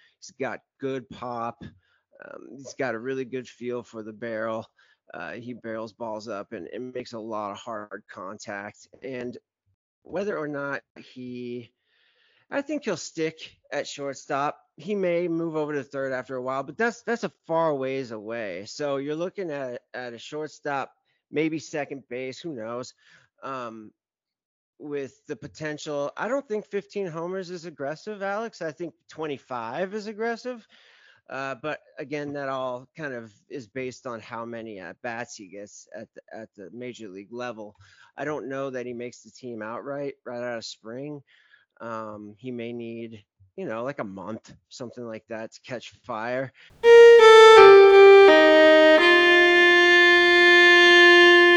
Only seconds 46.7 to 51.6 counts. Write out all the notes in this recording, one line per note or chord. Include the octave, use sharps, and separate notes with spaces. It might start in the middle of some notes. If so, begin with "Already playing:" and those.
A#4
A4
G4
G4
D#4
F4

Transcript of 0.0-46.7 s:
He's got good pop. Um, he's got a really good feel for the barrel. Uh, he barrels balls up and, it makes a lot of hard contact. And whether or not he, I think he'll stick at shortstop. He may move over to third after a while, but that's that's a far ways away. So you're looking at at a shortstop, maybe second base, who knows? Um, with the potential, I don't think 15 homers is aggressive, Alex. I think 25 is aggressive. Uh, but again, that all kind of is based on how many at bats he gets at the, at the major league level. I don't know that he makes the team outright right out of spring. Um, he may need, you know, like a month, something like that, to catch fire,